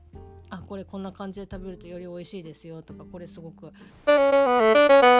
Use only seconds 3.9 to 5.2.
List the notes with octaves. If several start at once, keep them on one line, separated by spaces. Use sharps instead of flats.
D4
C#4
C#4
B3
A3
D4
C#4
B3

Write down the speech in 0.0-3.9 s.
あこれこんな感じで食べるとより美味しいですよとかこれすごく